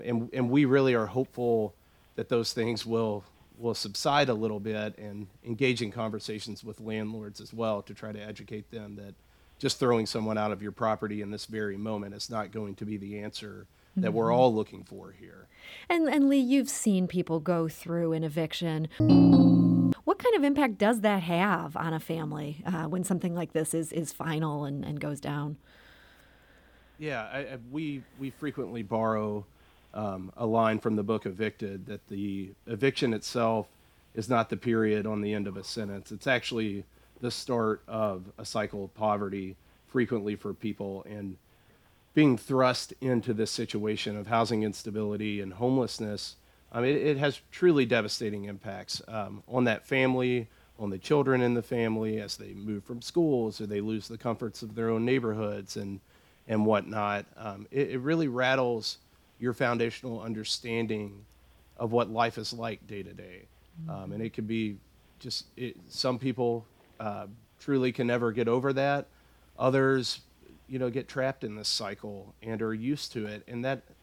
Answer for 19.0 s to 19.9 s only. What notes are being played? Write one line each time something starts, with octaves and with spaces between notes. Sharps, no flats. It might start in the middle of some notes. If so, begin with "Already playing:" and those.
Already playing: A#2 D#4
F3 C#4
C4